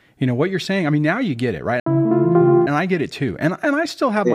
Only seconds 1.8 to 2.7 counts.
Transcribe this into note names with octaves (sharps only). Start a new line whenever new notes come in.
C#3 E4
A3
F4
E3
F4 G4
C#3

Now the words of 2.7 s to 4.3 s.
And I get it too. And and I still have yeah.